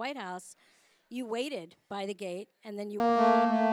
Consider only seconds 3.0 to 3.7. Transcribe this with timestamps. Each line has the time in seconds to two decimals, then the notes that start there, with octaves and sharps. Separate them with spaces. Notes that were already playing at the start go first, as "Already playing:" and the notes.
Already playing: A#3
3.17 A3
3.49 A3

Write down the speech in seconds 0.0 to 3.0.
White House, you waited by the gate and then you